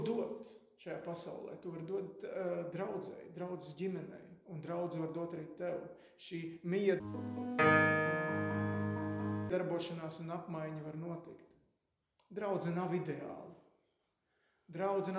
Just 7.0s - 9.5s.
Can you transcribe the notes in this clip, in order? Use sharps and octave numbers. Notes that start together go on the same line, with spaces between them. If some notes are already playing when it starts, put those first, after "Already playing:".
Already playing: G#2
B3
B3
G#2 D#3
A#3
F3
G#2
G#2
G#2
G#2
G#2